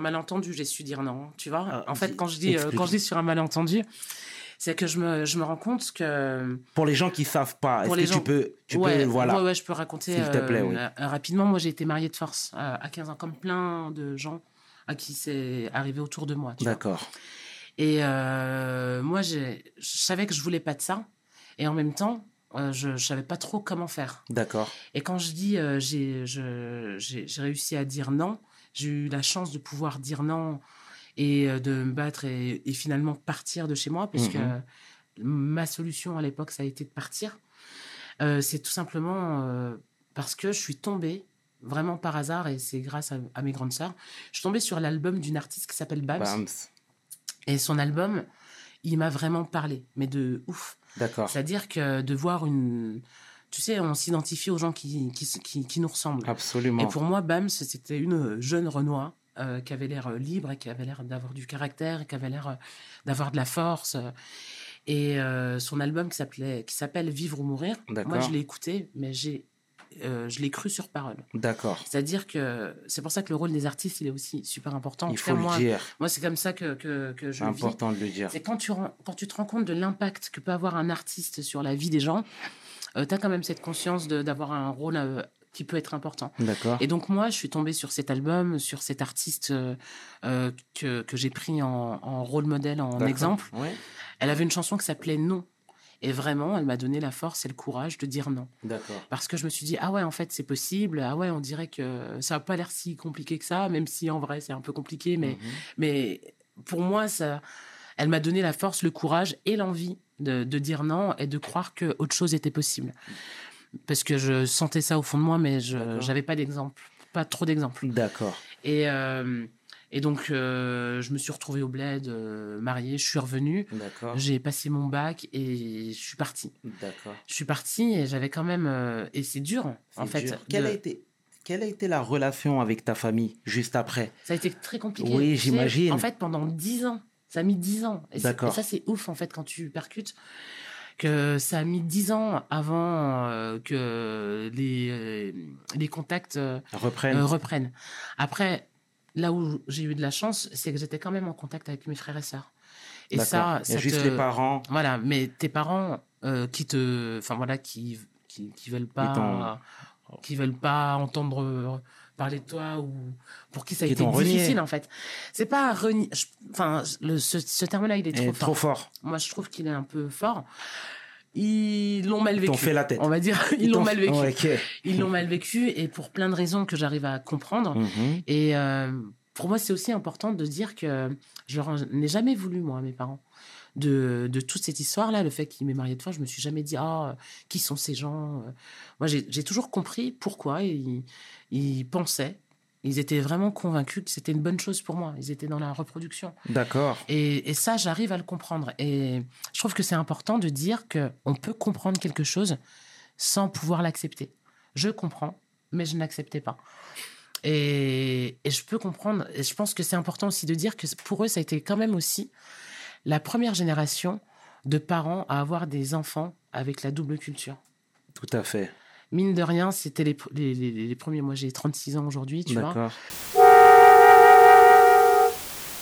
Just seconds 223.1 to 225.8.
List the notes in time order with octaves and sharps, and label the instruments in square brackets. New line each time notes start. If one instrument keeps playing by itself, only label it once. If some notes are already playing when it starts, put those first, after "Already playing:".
[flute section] G4 G#4 A#4 F#5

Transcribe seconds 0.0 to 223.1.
malentendu, j'ai su dire non. Tu vois, Ah, en fait, quand je dis euh, explique. quand je dis sur un malentendu, c'est que je me je me rends compte que Pour les gens qui savent pas, est-ce que les tu gens- peux, tu ouais, peux, voilà. ouais, ouais, je peux raconter S'il te plaît, oui. euh, rapidement. Moi, j'ai été mariée de force euh, à 15 ans, comme plein de gens à qui c'est arrivé autour de moi. D'accord. Et euh, moi, je savais que je voulais pas de ça, et en même temps, euh, je, je savais pas trop comment faire. D'accord. Et quand je dis euh, j'ai réussi à dire non, j'ai eu la chance de pouvoir dire non et euh, de me battre et, et finalement partir de chez moi, puisque Mhm. ma solution à l'époque, ça a été de partir. Euh, c'est tout simplement parce que je suis tombée, vraiment par hasard, et c'est grâce à, à mes grandes sœurs, je suis tombée sur l'album d'une artiste qui s'appelle Babs. Bams. Et son album, il m'a vraiment parlé, mais de ouf. D'accord. C'est-à-dire que de voir une... Tu sais, on s'identifie aux gens qui, qui, qui, qui nous ressemblent. Absolument. Et pour moi, Bams, c'était une jeune Renoir euh, qui avait l'air euh, libre et qui avait l'air d'avoir du caractère et qui avait l'air euh, d'avoir de la force. Et euh, son album qui s'appelait, qui s'appelle Vivre ou mourir. Moi, je l'ai écouté, mais j'ai, euh, je l'ai cru sur parole. D'accord. C'est-à-dire que c'est pour ça que le rôle des artistes, il est aussi super important. Il faut le moi, dire. moi, c'est comme ça que que, que je C'est le vis. important de le dire. C'est quand tu, quand tu te rends compte de l'impact que peut avoir un artiste sur la vie des gens, euh, tu as quand même cette conscience d'avoir un rôle euh, qui peut être important. D'accord. Et donc moi, je suis tombée sur cet album, sur cet artiste euh, que, que j'ai pris en, en rôle modèle, en exemple. Ouais. Elle avait une chanson qui s'appelait Non. Et vraiment, elle m'a donné la force et le courage de dire non. D'accord. Parce que je me suis dit, ah ouais, en fait, c'est possible. Ah ouais, on dirait que ça n'a pas l'air si compliqué que ça, même si en vrai, c'est un peu compliqué. Mais, Mhm. mais pour moi, ça, elle m'a donné la force, le courage et l'envie de, de dire non et de croire que autre chose était possible. Parce que je sentais ça au fond de moi, mais je j'avais pas d'exemple, pas trop d'exemples. D'accord. Et euh, et donc euh, je me suis retrouvée au bled, euh, mariée, je suis revenue, D'accord. j'ai passé mon bac et je suis partie. D'accord. Je suis partie et j'avais quand même euh, et c'est dur en fait. dur. de- Quelle, a été, quelle a été la relation avec ta famille juste après? Ça a été très compliqué. Oui, j'imagine. En fait, pendant dix ans, ça a mis dix ans. Et, ça, c'est ouf, en fait, quand tu percutes, que ça a mis dix ans avant euh, que les, euh, les contacts euh, Reprenne. euh, reprennent. Après, là où j'ai eu de la chance, c'est que j'étais quand même en contact avec mes frères et sœurs. Et ça, Il y a ça juste te- les parents. Voilà, mais tes parents euh, qui te, enfin voilà, qui qui, qui veulent pas, qui veulent pas entendre euh, parler de toi ou pour qui ça a Qui été renié. difficile en fait. C'est pas renier. Enfin, le ce, ce terme-là, il est trop fort. Moi, je trouve qu'il est un peu fort. Ils l'ont mal Ils vécu. t'ont fait la tête. On va dire, ils l'ont mal vécu. Ils l'ont mal vécu et pour plein de raisons que j'arrive à comprendre. Mhm. Et euh, pour moi, c'est aussi important de dire que je leur en ai jamais voulu, moi, à mes parents. De, de toute cette histoire-là, le fait qu'il m'ait marié de fois, je me suis jamais dit, ah, qui sont ces gens Moi, j'ai j'ai toujours compris pourquoi ils, ils pensaient. Ils étaient vraiment convaincus que c'était une bonne chose pour moi. Ils étaient dans la reproduction. D'accord. Et, et ça, j'arrive à le comprendre. Et je trouve que c'est important de dire que on peut comprendre quelque chose sans pouvoir l'accepter. Je comprends, mais je n'acceptais pas. Et, et je peux comprendre, et je pense que c'est important aussi de dire que pour eux, ça a été quand même aussi la première génération de parents à avoir des enfants avec la double culture. Tout à fait. Mine de rien, c'était les, les, les, les premiers. Moi, j'ai 36 ans aujourd'hui, tu vois.